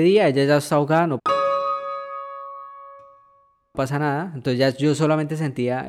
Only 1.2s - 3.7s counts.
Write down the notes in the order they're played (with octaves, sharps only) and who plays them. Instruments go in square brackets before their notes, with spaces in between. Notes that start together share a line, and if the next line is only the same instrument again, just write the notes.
[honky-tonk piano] C#5 D#6